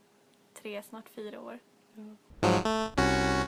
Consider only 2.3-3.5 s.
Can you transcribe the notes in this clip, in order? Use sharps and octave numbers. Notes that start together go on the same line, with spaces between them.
G#2 F3 F#3
A3
C2 C#4 F#4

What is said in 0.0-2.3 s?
tre, snart fyra år.